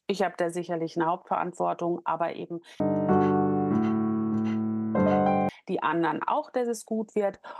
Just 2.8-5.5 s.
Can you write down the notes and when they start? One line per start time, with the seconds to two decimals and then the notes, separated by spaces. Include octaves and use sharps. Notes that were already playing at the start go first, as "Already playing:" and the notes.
Already playing: G2 D3 D#4
3.09 G2 D3 F#4
3.70 A2
4.32 A2
4.95 G2 D3 C5
5.06 D#5
5.11 F#5
5.26 G5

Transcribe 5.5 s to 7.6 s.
die anderen auch, dass es gut wird.